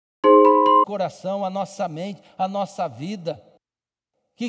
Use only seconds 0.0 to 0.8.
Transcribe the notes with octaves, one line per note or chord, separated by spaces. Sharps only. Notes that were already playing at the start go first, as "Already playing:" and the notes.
D#4 G#4 C5 C6
B5
C6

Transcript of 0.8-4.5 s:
coração, à nossa mente, à nossa vida que,